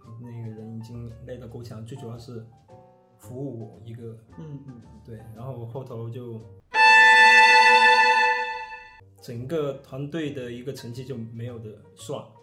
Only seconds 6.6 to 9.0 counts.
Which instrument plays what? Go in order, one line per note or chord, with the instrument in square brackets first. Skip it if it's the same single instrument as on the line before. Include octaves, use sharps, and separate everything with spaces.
[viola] B4 A5